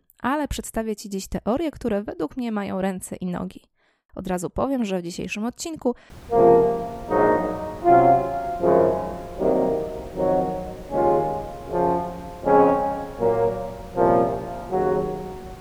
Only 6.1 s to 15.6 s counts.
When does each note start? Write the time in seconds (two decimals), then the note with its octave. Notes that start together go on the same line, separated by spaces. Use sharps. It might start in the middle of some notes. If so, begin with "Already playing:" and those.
6.31 C#2 C3 F3 A#3
7.08 A#1 G#2 F#3 A#3 D#4
7.84 C3 F#3 C#4 F4
8.60 G#1 F#2 C#3 F3 G#3
9.37 C2 C3 D#3 F#3 A#3
10.14 F2 D#3 F#3
10.90 D#2 C#3 G#3 C#4 F4
11.66 F#2 C#3 F3
12.42 F2 C#3 G#3 C#4
13.19 A#2 F#3 A#3
13.95 C2 A#2 F3 A#3 C#4
14.71 D#2 C#3 F#3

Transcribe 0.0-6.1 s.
ale przedstawię Ci dziś teorie, które według mnie mają ręce i nogi. Od razu powiem, że w dzisiejszym odcinku